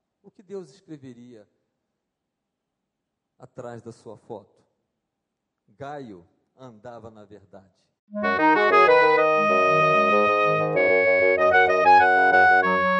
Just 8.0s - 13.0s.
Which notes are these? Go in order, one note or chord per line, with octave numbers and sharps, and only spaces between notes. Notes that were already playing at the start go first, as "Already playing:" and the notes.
G#3
F#2 F#4
D#3 D#4
G#3 F#4
F#2 G#4
D#3 B4
D#3
D#3 D#5
G#3
F#2
D#3
F#2
G#3
G#2
G#2
D#3
G#2
F#2 C#5
F#2
F#2
F#2
F#2 D#5
F#2 F#5
F#2 D#5
F#2 G#5
F#2 F#5
C#3
F#2 F#5
F#2
F#3 C#5
F#3